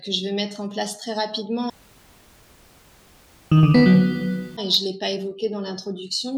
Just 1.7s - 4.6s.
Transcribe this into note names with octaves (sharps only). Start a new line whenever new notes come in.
D#3
D3
B3
F#3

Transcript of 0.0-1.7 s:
que je vais mettre en place très rapidement,